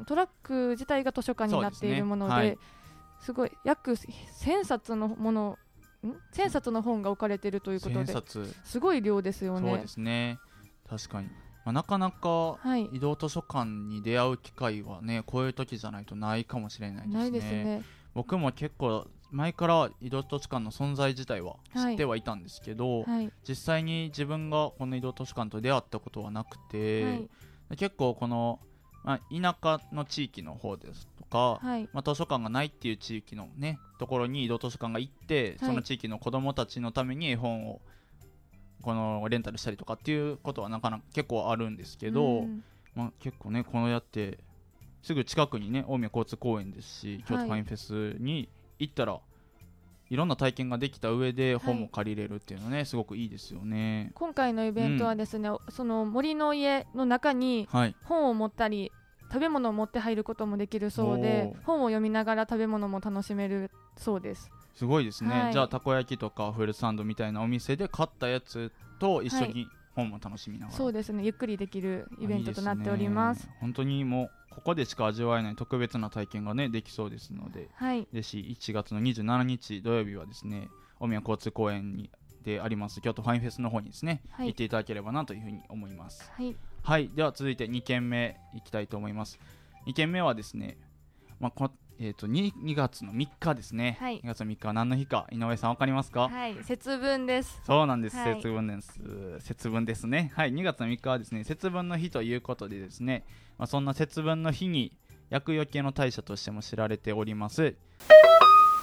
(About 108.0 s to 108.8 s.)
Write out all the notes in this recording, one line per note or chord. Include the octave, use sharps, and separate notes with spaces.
D#5
E5
D#6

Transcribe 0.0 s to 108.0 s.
はい、トラック自体が図書館になっているもので、ね。はい、すごい約1000冊のもの 千冊の本が置かれているということですごい量ですよね。そうですね。確かに、まあ、なかなか移動図書館に出会う機会はね、はい、こういう時じゃないとないかもしれないですね。ないですね。僕も結構前から移動図書館の存在自体は知ってはいたんですけど、はい、実際に自分がこの移動図書館と出会ったことはなくて、結構このまあ、田舎の地域の方ですとか、はい、まあ、図書館がないっていう地域のねところに移動図書館が行って、その地域の子どもたちのために絵本をこのレンタルしたりとかっていうことはなかなか結構あるんですけど、まあ、結構ねこのやってすぐ近くにね大宮交通公園ですし京都ファインフェスに行ったら、いろんな体験ができた上で本も借りれるっていうのはね、はい、すごくいいですよね。今回のイベントはですね、うん、その森の家の中に本を持ったり、食べ物を持って入ることもできるそうで本を読みながら食べ物も楽しめるそうです。すごいですね、はい、じゃあたこ焼きとかフルサンドみたいなお店で買ったやつと一緒に本も楽しみながら、そうですね。ゆっくりできるイベントとなっております。本当にもうここでしか味わえない特別な体験がねできそうですので、はい、でし1月の27日土曜日はですね大宮交通公園に であります京都ファインフェスの方にですね、はい、行っていただければなというふうに思います。はい、はい、では続いて2件目いきたいと思います。2件目はですね、まあこ えーと、2, 2月の3日ですね、はい、2月の3日は何の日か井上さん分かりますか？はい節分です。そうなんです、はい、節分です。節分ですね。はい2月の3日はですね節分の日ということでですね、まあ、そんな節分の日に厄除けの大社としても知られております。